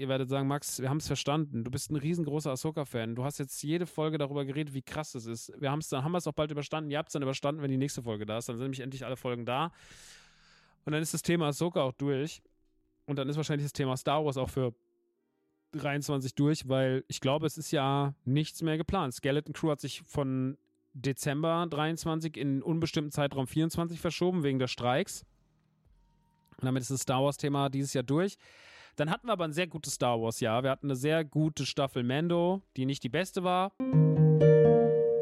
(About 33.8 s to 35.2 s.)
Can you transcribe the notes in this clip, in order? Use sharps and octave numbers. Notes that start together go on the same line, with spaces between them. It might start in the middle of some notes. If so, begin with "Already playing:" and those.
Already playing: C4
D#3
D#3
D#3 A#4 D5
A#3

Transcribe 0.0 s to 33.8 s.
Ihr werdet sagen, Max, wir haben es verstanden. Du bist ein riesengroßer Ahsoka-Fan. Du hast jetzt jede Folge darüber geredet, wie krass es ist. Wir haben's dann, haben es auch bald überstanden. Ihr habt es dann überstanden, wenn die nächste Folge da ist. Dann sind nämlich endlich alle Folgen da. Und dann ist das Thema Ahsoka auch durch. Und dann ist wahrscheinlich das Thema Star Wars auch für 23 durch, weil ich glaube, es ist ja nichts mehr geplant. Skeleton Crew hat sich von Dezember 23 in unbestimmten Zeitraum 24 verschoben wegen der Streiks. Und damit ist das Star Wars-Thema dieses Jahr durch. Dann hatten wir aber ein sehr gutes Star Wars-Jahr. Wir hatten eine sehr gute Staffel Mando, die nicht die beste war.